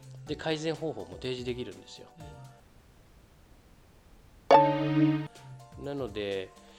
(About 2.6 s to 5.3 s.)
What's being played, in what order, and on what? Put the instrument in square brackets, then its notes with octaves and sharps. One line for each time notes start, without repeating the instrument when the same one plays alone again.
[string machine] D3 D#4 [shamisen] C#5 F5 A5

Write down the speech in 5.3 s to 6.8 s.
なので